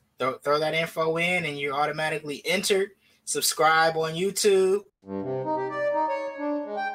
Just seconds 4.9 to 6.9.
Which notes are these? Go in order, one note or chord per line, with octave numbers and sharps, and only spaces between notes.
G2
C3
D#4
G4
D5
D#4
C#5
D4
G#3
G5